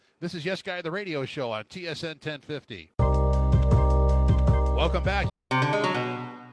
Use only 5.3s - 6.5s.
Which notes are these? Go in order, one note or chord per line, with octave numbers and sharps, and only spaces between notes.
C3
D3
G#3
F#3
B2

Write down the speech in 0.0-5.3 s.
This is Yes Guy, the radio show on TSN 1050. Welcome back.